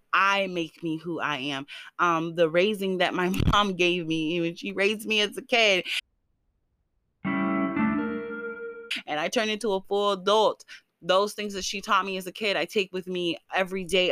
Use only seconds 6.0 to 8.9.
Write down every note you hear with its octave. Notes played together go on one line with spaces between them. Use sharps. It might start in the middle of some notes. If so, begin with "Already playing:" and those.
G3 A3 C#4 E4
A3 D4
A#4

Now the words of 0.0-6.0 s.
I make me who I am. Um, the raising that my mom gave me, when she raised me as a kid